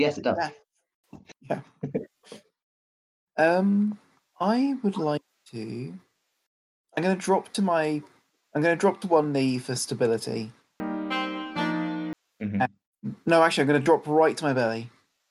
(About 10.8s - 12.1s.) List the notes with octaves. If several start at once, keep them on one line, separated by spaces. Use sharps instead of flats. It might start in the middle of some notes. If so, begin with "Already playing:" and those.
Already playing: G3 A#3 D#4 G4
C4
F3 A#3 D4 D#4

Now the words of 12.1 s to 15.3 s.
Mhm. No, actually, I'm going to drop right to my belly,